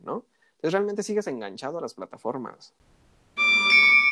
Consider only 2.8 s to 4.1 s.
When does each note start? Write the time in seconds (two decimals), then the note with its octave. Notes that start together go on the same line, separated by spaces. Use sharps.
3.38 D6
3.70 C#7 D7